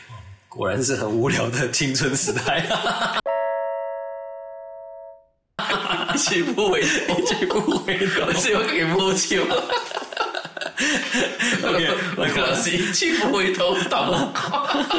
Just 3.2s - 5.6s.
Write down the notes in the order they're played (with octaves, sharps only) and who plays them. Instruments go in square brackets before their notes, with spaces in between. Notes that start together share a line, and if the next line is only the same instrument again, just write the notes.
[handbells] C#5 E5 A#5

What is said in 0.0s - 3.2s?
果然是很无聊的青春时代，